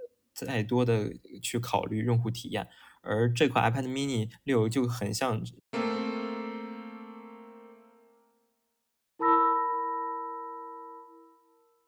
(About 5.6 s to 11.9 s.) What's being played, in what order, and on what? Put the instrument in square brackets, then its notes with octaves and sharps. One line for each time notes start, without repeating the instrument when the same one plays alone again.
[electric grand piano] A3 A#3 C4 A4
[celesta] E4 A#4 A5 B5 E6 A#6